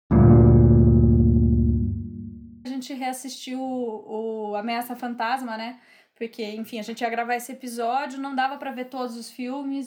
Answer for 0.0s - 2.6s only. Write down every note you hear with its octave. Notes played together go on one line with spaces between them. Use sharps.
D2 G2 A#2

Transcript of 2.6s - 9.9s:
gente reassistiu o, o Ameaça Fantasma, né? Porque, enfim, a gente ia gravar esse episódio, não dava para ver todos os filmes,